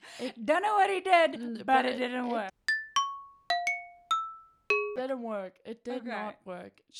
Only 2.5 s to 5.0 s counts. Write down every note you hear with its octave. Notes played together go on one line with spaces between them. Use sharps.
A6
C#6
F5
C#7
E6
G#4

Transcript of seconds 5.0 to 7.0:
It didn't work. It did Okay. not work.